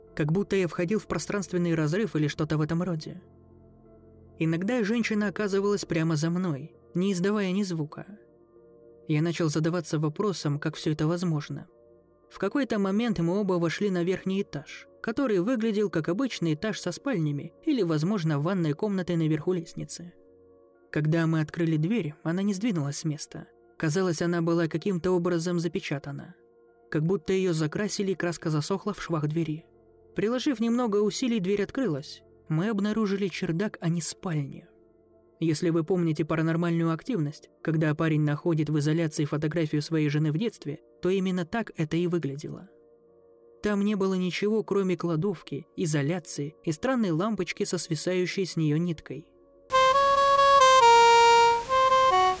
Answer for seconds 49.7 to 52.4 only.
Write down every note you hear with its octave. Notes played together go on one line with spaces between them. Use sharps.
C5
C#5
C#5
C#5
C5
A#4
C5
C5
F#4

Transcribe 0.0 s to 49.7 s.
Как будто я входил в пространственный разрыв или что-то в этом роде. Иногда женщина оказывалась прямо за мной, не издавая ни звука. Я начал задаваться вопросом, как все это возможно. В какой-то момент мы оба вошли на верхний этаж, который выглядел как обычный этаж со спальнями или, возможно, ванной комнатой наверху лестницы. Когда мы открыли дверь, она не сдвинулась с места. Казалось, она была каким-то образом запечатана как будто ее закрасили и краска засохла в швах двери. Приложив немного усилий, дверь открылась. Мы обнаружили чердак, а не спальню. Если вы помните паранормальную активность, когда парень находит в изоляции фотографию своей жены в детстве, то именно так это и выглядело. Там не было ничего, кроме кладовки, изоляции и странной лампочки со свисающей с нее ниткой.